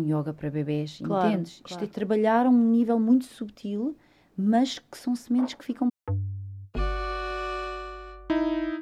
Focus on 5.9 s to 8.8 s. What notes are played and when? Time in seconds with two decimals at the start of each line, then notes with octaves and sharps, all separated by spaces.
6.08 G2
6.75 G1 F#4 D5
8.30 D#4 E4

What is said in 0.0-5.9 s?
yoga para bebés, claro, entendes? Claro. Isto é trabalhar a um nível muito subtil, mas que são sementes que ficam